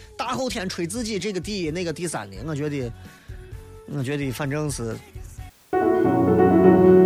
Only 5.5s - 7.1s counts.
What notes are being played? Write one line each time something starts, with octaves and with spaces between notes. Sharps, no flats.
F#4
A3 E4
F#2 F#3 F#4
F#2 A4
F#4
A3 E4
F#3 F#4
D2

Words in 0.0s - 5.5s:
大后天吹自己这个第一那个第三的。我觉得，我觉得反正是